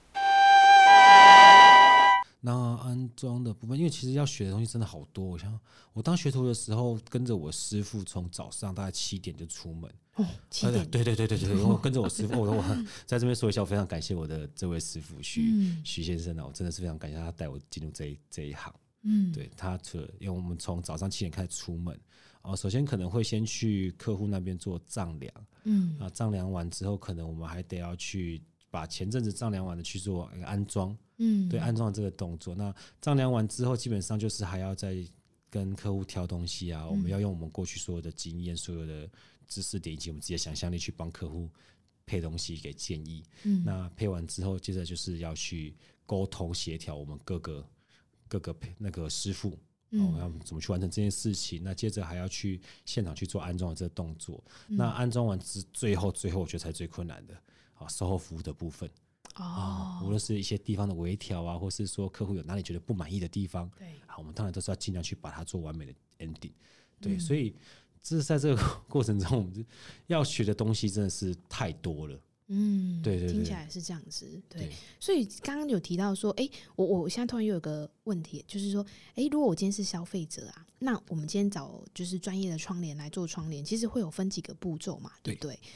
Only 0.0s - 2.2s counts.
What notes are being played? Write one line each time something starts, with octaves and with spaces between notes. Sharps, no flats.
G5
B5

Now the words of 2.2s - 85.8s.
那安装的部分，因为其实要学的东西真的好多。我想我当学徒的时候，跟着我师傅从早上大概七点就出门。哦，七点，对对对对对， 我跟着我师傅，我我在这边说一下，我非常感谢我的这位师傅徐、嗯、徐先生啊，我真的是非常感谢他带我进入这一这一行。嗯，对他，除了因为我们从早上七点开始出门，哦，首先可能会先去客户那边做丈量，嗯，啊，丈量完之后，可能我们还得要去把前阵子丈量完的去做安装，嗯，对，安装这个动作。那丈量完之后，基本上就是还要再跟客户挑东西啊，我们要用我们过去所有的经验、所有的知识点以及我们自己的想象力去帮客户配东西给建议。嗯，那配完之后，接着就是要去沟通协调我们各个。各个那个师傅，哦，要怎么去完成这件事情？嗯、那接着还要去现场去做安装的这个动作。嗯、那安装完之最后，最后我觉得才最困难的啊，售后服务的部分 啊，无论是一些地方的微调啊，或是说客户有哪里觉得不满意的地方，对，啊，我们当然都是要尽量去把它做完美的 ending。对，嗯、所以这是在这个过程中，我们要学的东西真的是太多了。嗯，对对对，听起来是这样子。对，对所以刚刚有提到说，哎，我我现在突然又有个问题，就是说，哎，如果我今天是消费者啊，那我们今天找就是专业的窗帘来做窗帘，其实会有分几个步骤嘛，对不对？